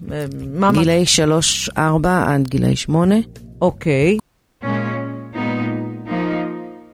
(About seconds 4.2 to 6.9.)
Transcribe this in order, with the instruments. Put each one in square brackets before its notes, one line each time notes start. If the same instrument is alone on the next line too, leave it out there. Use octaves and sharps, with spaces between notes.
[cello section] A#2 G#3 C#4
A#2 G#3 B3 D#4
F3 A#3 D#4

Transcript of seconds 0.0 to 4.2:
אה, מה? גילאי 3-4 עד גילאי 8, אוקיי.